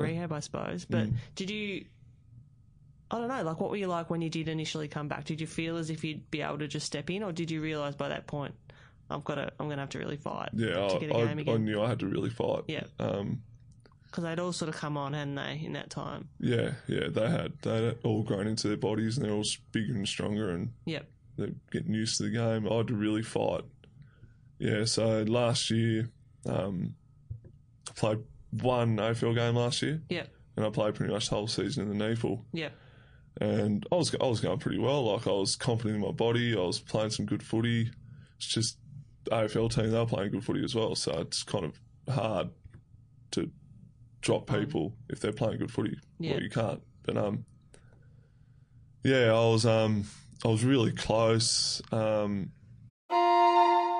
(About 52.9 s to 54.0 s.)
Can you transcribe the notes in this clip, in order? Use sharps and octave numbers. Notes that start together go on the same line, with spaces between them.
F4 A#5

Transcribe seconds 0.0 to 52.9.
rehab, I suppose. But Mm. did you? I don't know. Like, what were you like when you did initially come back? Did you feel as if you'd be able to just step in, or did you realise by that point, I've got to, I'm going to have to really fight Yeah, to get a I, game I, I knew I had to really fight. Yeah. Um, Because they'd all sort of come on, hadn't they, in that time? yeah, yeah. They had they had all grown into their bodies and they're all bigger and stronger and Yep. they're getting used to the game. I had to really fight. Yeah. So last year, um, I played one AFL game last year. Yep. and I played pretty much the whole season in the NEAFL. Yep. And I was I was going pretty well. Like I was confident in my body. I was playing some good footy. It's just AFL team they were playing good footy as well. So it's kind of hard to drop people if they're playing good footy. Yeah. Well, you can't. But um, yeah, I was um I was really close um